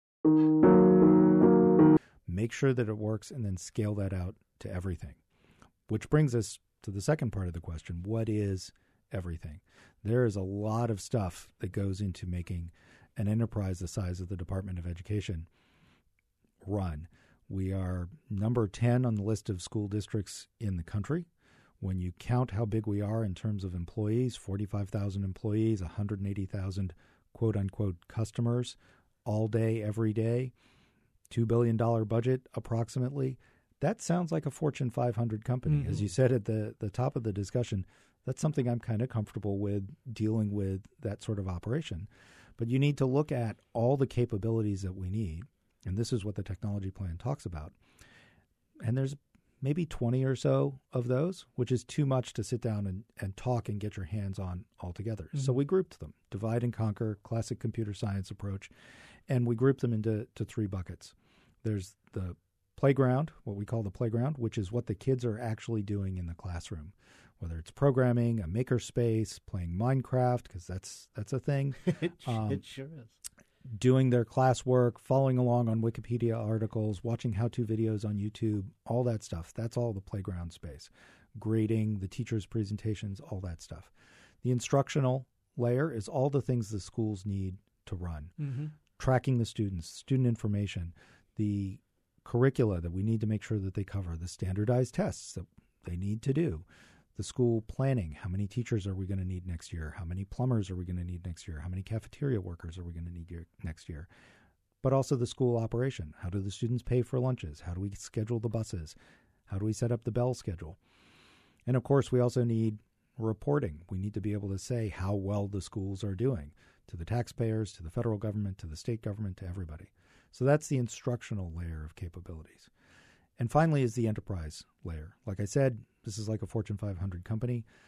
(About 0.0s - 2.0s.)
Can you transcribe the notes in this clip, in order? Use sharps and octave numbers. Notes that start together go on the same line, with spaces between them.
D#3
F#3 A#3
D#3
F#3 A#3
D#3